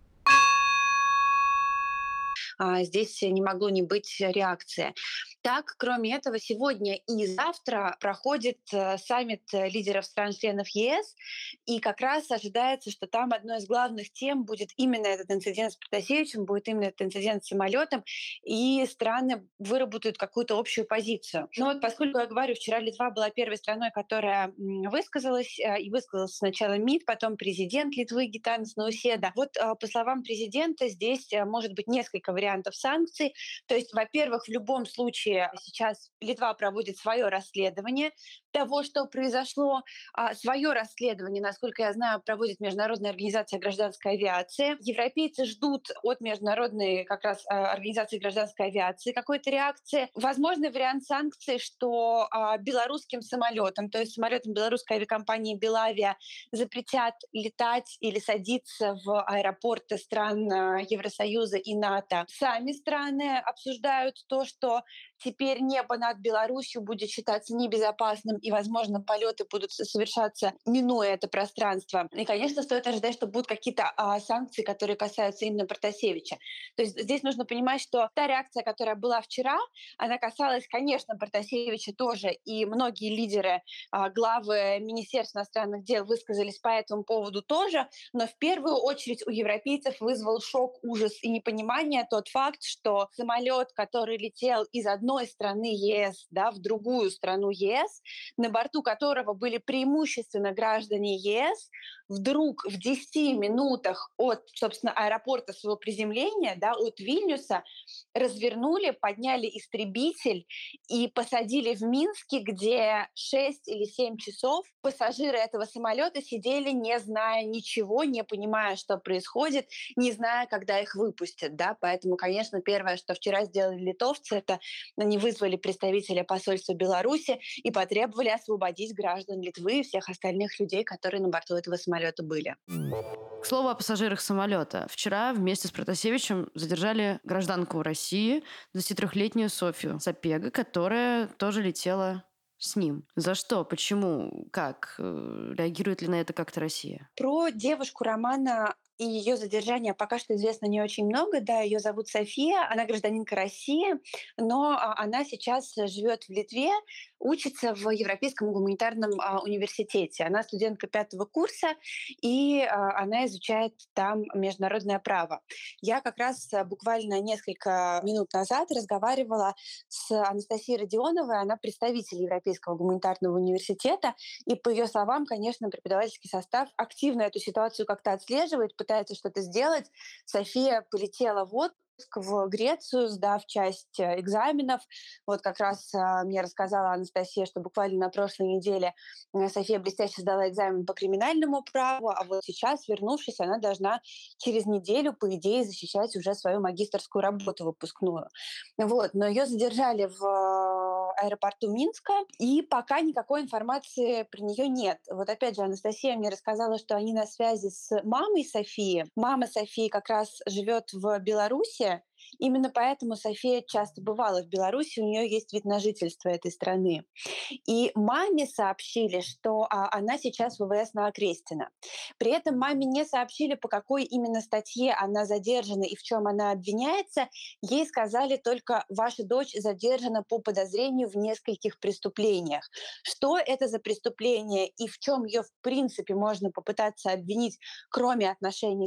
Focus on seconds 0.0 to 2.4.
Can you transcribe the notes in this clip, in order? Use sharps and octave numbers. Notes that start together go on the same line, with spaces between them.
C#6 G#6 E7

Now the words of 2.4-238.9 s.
а, здесь не могло не быть реакции. Так, кроме этого, сегодня и завтра проходит э, саммит лидеров стран-членов ЕС, и как раз ожидается, что там одной из главных тем будет именно этот инцидент с Протасевичем, будет именно этот инцидент с самолетом, и страны выработают какую-то общую позицию. Но вот поскольку я говорю, вчера Литва была первой страной, которая высказалась, э, и высказалась сначала МИД, потом президент Литвы Гитанс Науседа. Вот по словам президента, здесь может быть несколько вариантов санкций. То есть, во-первых, в любом случае сейчас Литва проводит свое расследование, того, что произошло. А, свое расследование, насколько я знаю, проводит Международная организация гражданской авиации. Европейцы ждут от Международной как раз а, организации гражданской авиации какой-то реакции. Возможный вариант санкций, что а, белорусским самолетам, то есть самолетам белорусской авиакомпании «Белавиа» запретят летать или садиться в аэропорты стран Евросоюза и НАТО. Сами страны обсуждают то, что теперь небо над Беларусью будет считаться небезопасным, и, возможно, полеты будут совершаться, минуя это пространство. И, конечно, стоит ожидать, что будут какие-то а, санкции, которые касаются именно Протасевича. То есть здесь нужно понимать, что та реакция, которая была вчера, она касалась, конечно, Протасевича тоже, и многие лидеры, а, главы Министерств иностранных дел высказались по этому поводу тоже, но в первую очередь у европейцев вызвал шок, ужас и непонимание тот факт, что самолет, который летел из одной одной страны ЕС да, в другую страну ЕС, на борту которого были преимущественно граждане ЕС, вдруг в 10 минутах от, собственно, аэропорта своего приземления, да, от Вильнюса, развернули, подняли истребитель и посадили в Минске, где 6 или 7 часов пассажиры этого самолета сидели, не зная ничего, не понимая, что происходит, не зная, когда их выпустят. Да? Поэтому, конечно, первое, что вчера сделали литовцы, это они вызвали представителя посольства Беларуси и потребовали освободить граждан Литвы и всех остальных людей, которые на борту этого самолета были. К слову о пассажирах самолета. Вчера вместе с Протасевичем задержали гражданку России, 23-летнюю Софию Сапега, которая тоже летела с ним. За что? Почему? Как? Э, реагирует ли на это как-то Россия? Про девушку Романа и ее задержание пока что известно не очень много. Да, ее зовут София, она гражданинка России, но а, она сейчас живет в Литве, учится в Европейском гуманитарном а, университете. Она студентка пятого курса, и а, она изучает там международное право. Я как раз буквально несколько минут назад разговаривала с Анастасией Родионовой, она представитель Европейского гуманитарного университета, и по ее словам, конечно, преподавательский состав активно эту ситуацию как-то отслеживает, пытается что-то сделать. София полетела в в Грецию, сдав часть э, экзаменов. Вот как раз э, мне рассказала Анастасия, что буквально на прошлой неделе э, София блестяще сдала экзамен по криминальному праву, а вот сейчас, вернувшись, она должна через неделю, по идее, защищать уже свою магистрскую работу выпускную. Вот. Но ее задержали в аэропорту Минска, и пока никакой информации про нее нет. Вот опять же, Анастасия мне рассказала, что они на связи с мамой Софии. Мама Софии как раз живет в Беларуси, there Именно поэтому София часто бывала в Беларуси, у нее есть вид на жительство этой страны. И маме сообщили, что а, она сейчас в ВВС на Окрестина. При этом маме не сообщили, по какой именно статье она задержана и в чем она обвиняется. Ей сказали только, ваша дочь задержана по подозрению в нескольких преступлениях. Что это за преступление и в чем ее в принципе можно попытаться обвинить, кроме отношений